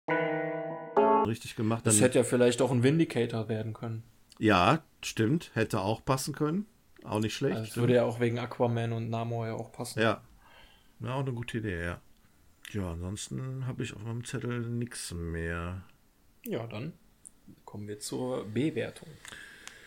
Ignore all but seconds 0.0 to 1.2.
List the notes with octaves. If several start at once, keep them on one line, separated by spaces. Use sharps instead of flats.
D#3 E3 B4
A3 C#4 G#4